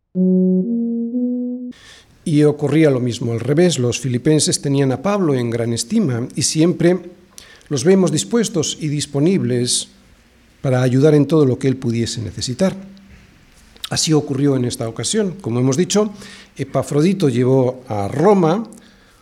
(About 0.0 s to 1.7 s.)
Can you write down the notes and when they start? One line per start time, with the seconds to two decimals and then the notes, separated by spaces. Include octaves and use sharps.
0.16 F#3
0.64 A#3
1.13 B3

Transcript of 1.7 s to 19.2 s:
Y ocurría lo mismo al revés, los filipenses tenían a Pablo en gran estima y siempre los vemos dispuestos y disponibles para ayudar en todo lo que él pudiese necesitar. Así ocurrió en esta ocasión. Como hemos dicho, Epafrodito llevó a Roma